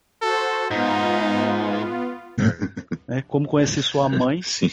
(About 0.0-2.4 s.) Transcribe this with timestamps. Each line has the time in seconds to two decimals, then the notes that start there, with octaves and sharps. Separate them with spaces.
0.22 F#4 A4 C5
0.71 G#2 B3 D#4 F4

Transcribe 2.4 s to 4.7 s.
É, como conheci sua mãe, Sim.